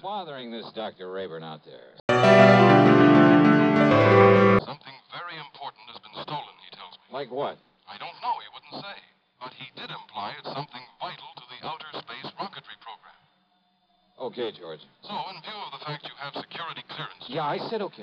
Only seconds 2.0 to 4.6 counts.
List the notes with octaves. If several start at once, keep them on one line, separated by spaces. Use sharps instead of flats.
B2 D5
G3 E5
B2 F5
D5
G3
F4
D3 G4
F3 A3
D3
F3 A3
D3
A3
D3
A3 D5
A2 C5
B4
G3
G4
A2
G3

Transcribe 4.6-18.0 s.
Something very important has been stolen, he tells me. Like what? I don't know, he wouldn't say. But he did imply it's something vital to the outer space rocketry program. Okay, George. So, in view of the fact you have security clearance, Yeah, I said okay.